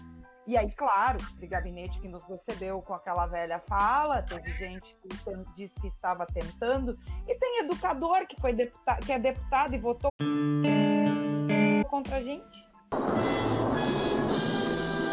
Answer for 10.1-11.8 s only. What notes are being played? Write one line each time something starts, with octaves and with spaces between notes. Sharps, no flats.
D3
G#3 D4
D3
G#3 D4